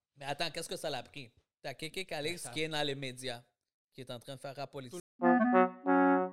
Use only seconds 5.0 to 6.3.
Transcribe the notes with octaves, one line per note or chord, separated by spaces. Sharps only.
F3 B3
A3
B3
F#3
F#3 C#4